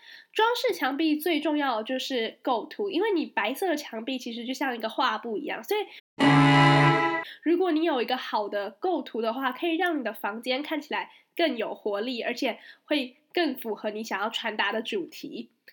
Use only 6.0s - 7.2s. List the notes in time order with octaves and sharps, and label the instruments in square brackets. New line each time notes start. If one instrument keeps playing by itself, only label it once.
[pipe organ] D3 [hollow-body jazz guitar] C#4 D4 [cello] E4 [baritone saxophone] G#4